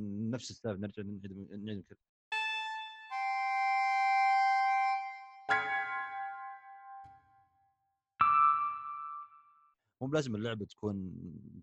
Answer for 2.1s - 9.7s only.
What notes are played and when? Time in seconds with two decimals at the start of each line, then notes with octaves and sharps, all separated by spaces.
2.32 A5
3.10 G5 C6
5.49 G5 C6 F6 G#6 B6 C#7
8.21 D6 E6